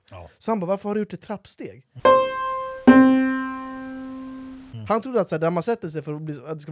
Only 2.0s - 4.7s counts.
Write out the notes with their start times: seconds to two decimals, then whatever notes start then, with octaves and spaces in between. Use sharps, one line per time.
2.05 C5
2.87 C4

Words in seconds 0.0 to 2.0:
Ja. Så han bara, varför har du gjort ett trappsteg?